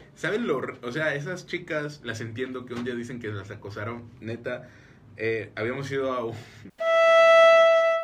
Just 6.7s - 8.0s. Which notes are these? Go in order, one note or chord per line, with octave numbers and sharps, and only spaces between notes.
E5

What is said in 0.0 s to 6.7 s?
¿Saben lo? O sea, esas chicas, las entiendo que un día dicen que las acosaron. Neta, eh, habíamos ido a, un-